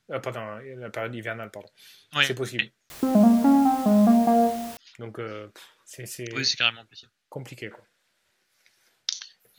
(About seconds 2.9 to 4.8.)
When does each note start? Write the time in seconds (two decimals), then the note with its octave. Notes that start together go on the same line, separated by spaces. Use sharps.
3.03 C4
3.15 G#3
3.23 A#3
3.44 C#4
3.65 C4
3.86 G#3
4.07 A#3
4.27 A#3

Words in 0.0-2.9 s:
Euh, pendant la période hivernale, pardon. c'est possible.